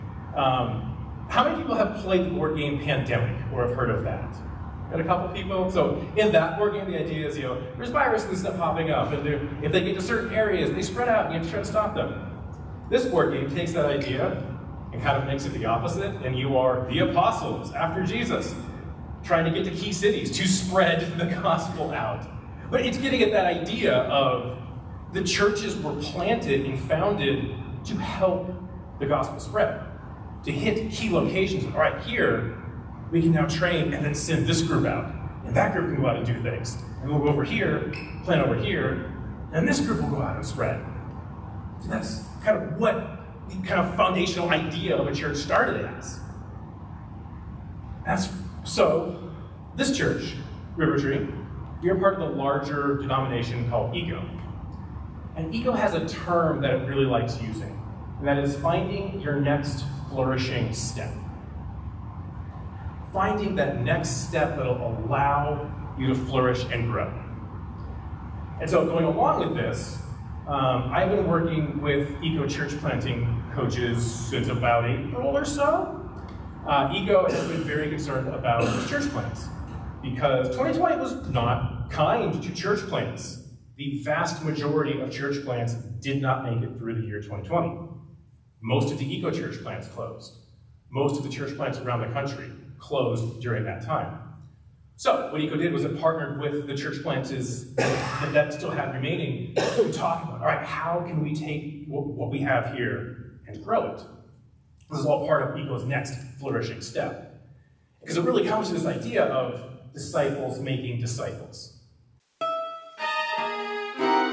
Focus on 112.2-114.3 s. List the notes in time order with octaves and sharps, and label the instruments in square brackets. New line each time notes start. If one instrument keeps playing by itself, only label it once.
[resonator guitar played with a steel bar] E5
[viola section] D#5 A5 A#5
[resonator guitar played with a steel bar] A#3 [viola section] G#4
[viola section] C4 F#5 [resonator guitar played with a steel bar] D#4 E4 A#4 [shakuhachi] G4